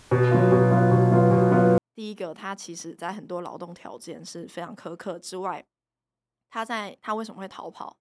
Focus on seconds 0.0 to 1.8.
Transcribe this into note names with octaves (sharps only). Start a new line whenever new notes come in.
B2
F#3 B3 F4
B2
F#3 B3 F4
B2
F#3 B3 F4
B2
F#3 B3 F4